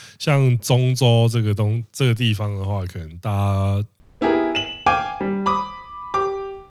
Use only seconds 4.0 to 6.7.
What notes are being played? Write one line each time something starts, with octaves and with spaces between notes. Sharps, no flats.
B3 E4 G4 G#4 A#4
E7 F#7
F5 G5 G#5 D6
G3
B5 D6 D#6
G4 D6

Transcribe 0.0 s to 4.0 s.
像中州这个东这个地方的话，可能大家